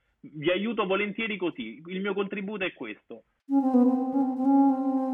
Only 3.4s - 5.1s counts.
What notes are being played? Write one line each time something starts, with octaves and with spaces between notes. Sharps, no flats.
C#4
C4
B3
C4
C#4
C4
C4
C#4
C4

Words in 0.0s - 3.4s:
vi aiuto volentieri così, il mio contributo è questo.